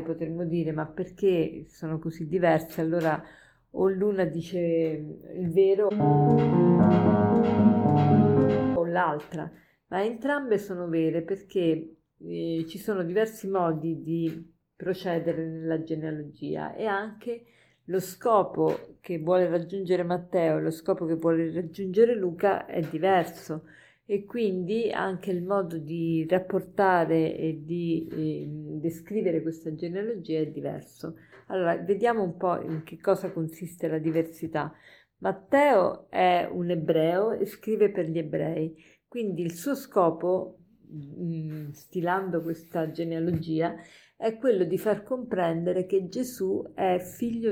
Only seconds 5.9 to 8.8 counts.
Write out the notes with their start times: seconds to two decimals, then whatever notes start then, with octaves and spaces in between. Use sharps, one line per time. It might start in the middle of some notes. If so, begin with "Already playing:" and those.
Already playing: G#3
6.00 D3
6.27 A#3
6.52 F3
6.79 G#2
7.06 G#2
7.31 A#3
7.58 G#2
7.85 D3
8.11 G#3
8.37 C4